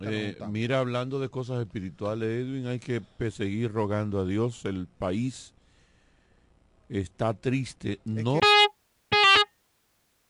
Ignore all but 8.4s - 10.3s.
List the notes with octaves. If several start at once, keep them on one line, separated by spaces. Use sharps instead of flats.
G#4
G#4
G4
G#4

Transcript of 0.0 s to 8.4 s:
Eh, mira, hablando de cosas espirituales, Edwin, hay que seguir rogando a Dios. El país está triste. No, que-